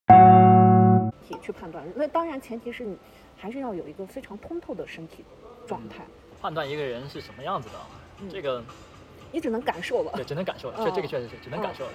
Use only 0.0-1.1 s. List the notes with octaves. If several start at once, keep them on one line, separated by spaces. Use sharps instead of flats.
A2 F#3 F#5